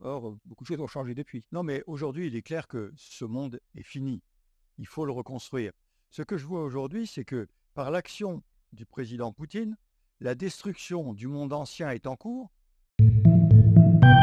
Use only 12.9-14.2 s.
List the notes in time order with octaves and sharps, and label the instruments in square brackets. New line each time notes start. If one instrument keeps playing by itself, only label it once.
[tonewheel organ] A2
E3
A2
E3
B2 G5